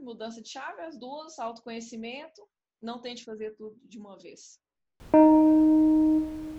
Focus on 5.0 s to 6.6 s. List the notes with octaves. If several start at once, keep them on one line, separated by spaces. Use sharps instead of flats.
D#4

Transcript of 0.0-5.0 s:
Mudança de chave, as duas, autoconhecimento. Não tente fazer tudo de uma vez.